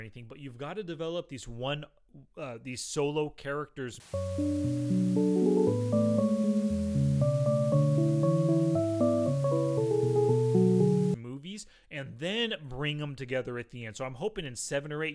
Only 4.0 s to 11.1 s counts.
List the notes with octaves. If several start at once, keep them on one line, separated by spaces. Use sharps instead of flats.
F#2 C#5
D4
B2
F#3
D4 A4
F#4
B3 G#4
A4
A2 B4
A3 D5
G#3 C#5
G#3
E2
C#3
B2 D5
A3 D5
D3 C#5
E4
E3 C#5
E4
G#2 E5
B3 D5
C#3 C#5
C#5
E4 B4
B2 A4
G#4
B2
G#4
B2 A4
F#3 F#4
D3 G#4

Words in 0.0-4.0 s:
anything, but you've got to develop these one uh, these solo characters